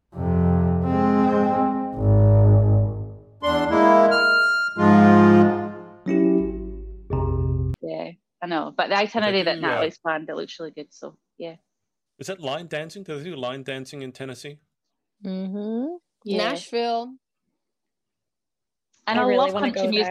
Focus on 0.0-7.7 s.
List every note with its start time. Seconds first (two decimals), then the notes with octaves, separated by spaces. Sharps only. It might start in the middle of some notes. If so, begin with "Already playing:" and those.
0.15 F2 C3
0.85 G#3 C4
1.95 G#1
3.43 E2 D4 C6
3.70 G#3 A#3 E4
4.11 F6
4.78 G#2 F3 G#3 F4
6.06 F#3 C#4 E4 G4
6.40 G#1
7.10 A#1 F2 C3